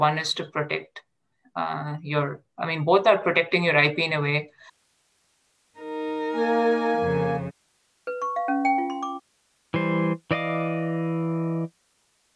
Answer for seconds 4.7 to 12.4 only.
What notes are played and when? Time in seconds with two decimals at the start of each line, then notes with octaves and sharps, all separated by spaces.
5.78 D#4 A#4
6.35 A#3 G#5
6.98 F2 C#3
8.07 B4
8.22 C#6
8.36 F5
8.48 C#4
8.65 G5
8.78 F4
8.90 C6
9.03 D6
9.74 E3 G3 C5
10.31 E3 D5 D#5 F5 D6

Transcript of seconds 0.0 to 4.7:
One is to protect uh, your, I mean, both are protecting your IP in a way.